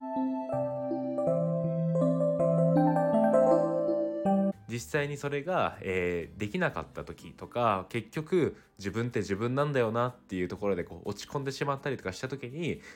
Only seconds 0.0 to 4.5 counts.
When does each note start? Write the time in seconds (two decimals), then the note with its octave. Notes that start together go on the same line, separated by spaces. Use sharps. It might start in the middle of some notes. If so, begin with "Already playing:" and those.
Already playing: C4 E5 A5
0.16 C4
0.49 E5
0.52 C3 D5 G5
0.91 E4
1.18 D5
1.27 E3 C5 E5
1.64 E3
1.95 C5
2.01 C4 D5
2.20 D5
2.39 E3 C5 E5
2.58 C5 E5
2.76 D4 G5
2.87 A5
2.96 D5 G5
3.13 A3 E5
3.24 G5
3.33 C5 E5
3.47 C5
3.51 E4 D5
3.88 E4
4.25 G3 D5 G5